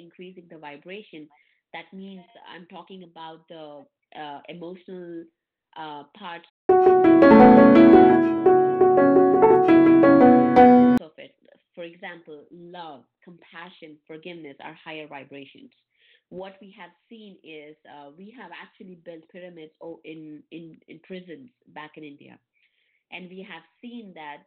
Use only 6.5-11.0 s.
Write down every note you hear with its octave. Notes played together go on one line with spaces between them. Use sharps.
F#4
F#4
E4
C#4
A3
B3
C#4
E4
F#4
E4
F#4
F#4
C#4
F#4
F#4
A4
F#4
E4
E4
C#4
B3
B3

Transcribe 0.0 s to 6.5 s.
increasing the vibration, that means I'm talking about the uh, emotional uh, parts